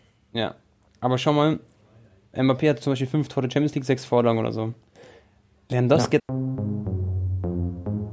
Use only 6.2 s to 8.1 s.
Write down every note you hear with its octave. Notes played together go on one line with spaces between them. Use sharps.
C3
G#2
F#2
F2
G#2